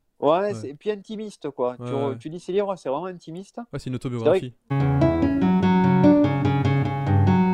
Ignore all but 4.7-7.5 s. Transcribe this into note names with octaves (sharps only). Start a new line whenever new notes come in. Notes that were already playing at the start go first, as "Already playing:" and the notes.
Already playing: C#3
E2
E4
C#4
F#3
F#3
C#3
D4
C#3
C#3
C#3
C#3
G2
F#3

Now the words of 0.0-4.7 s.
Ouais, et puis intimiste quoi. Tu, Ouais, tu lis ses livres, c'est vraiment intimiste. Ouais, c'est une autobiographie,